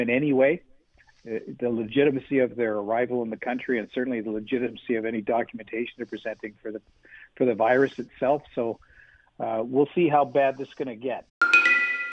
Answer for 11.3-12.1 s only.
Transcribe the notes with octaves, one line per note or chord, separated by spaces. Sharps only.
F6
D#7
B6